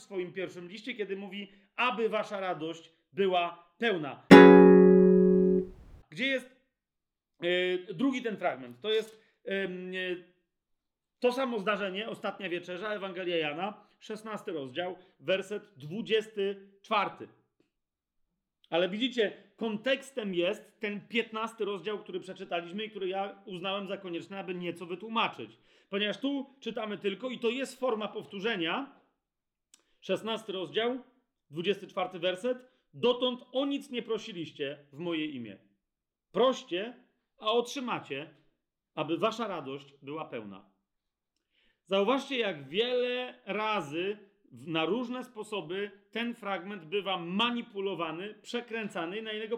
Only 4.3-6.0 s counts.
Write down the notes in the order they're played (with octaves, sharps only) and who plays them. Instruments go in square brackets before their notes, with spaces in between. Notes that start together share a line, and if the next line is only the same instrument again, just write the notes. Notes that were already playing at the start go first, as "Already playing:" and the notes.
[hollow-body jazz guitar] F#3 C#4 F#4 G#4 B4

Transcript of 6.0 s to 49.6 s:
Gdzie jest yy, drugi ten fragment? To jest yy, to samo zdarzenie, ostatnia wieczerza, Ewangelia Jana, 16 rozdział, werset 24. Ale widzicie, kontekstem jest ten 15 rozdział, który przeczytaliśmy i który ja uznałem za konieczne, aby nieco wytłumaczyć. Ponieważ tu czytamy tylko, i to jest forma powtórzenia, 16 rozdział, 24 werset, dotąd o nic nie prosiliście w moje imię. Proście, a otrzymacie, aby wasza radość była pełna. Zauważcie, jak wiele razy na różne sposoby ten fragment bywa manipulowany, przekręcany i na jego